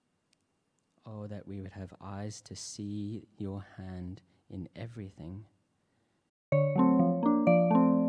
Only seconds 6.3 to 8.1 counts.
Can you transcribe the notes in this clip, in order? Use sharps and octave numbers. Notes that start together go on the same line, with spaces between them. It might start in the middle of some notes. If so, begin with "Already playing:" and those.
D3 C#5
F#3 A3 C4
F3
A#3 D4
F3 D5
A3 C4